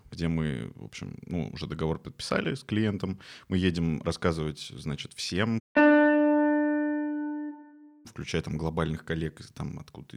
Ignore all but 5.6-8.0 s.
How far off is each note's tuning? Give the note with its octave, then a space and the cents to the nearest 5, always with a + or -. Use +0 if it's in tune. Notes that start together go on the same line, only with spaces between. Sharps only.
D4 +25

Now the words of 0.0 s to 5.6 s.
где мы, в общем, ну, уже договор подписали с клиентом. Мы едем рассказывать, значит, всем,